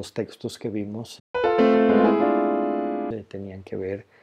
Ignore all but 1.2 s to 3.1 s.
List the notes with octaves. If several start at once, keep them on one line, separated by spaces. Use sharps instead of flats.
B4
F4 A4
A3 C4
A3
G#3 B3
F4
E4 G#4
D4 F4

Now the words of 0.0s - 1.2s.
los textos que vimos